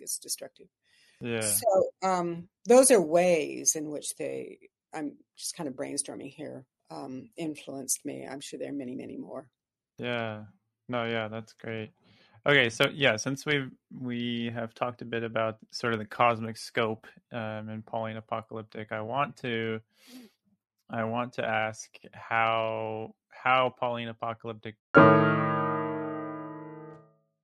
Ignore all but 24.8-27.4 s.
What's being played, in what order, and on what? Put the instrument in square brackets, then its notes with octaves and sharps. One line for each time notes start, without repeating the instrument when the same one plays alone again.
[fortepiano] A2 D#3 C#5 F6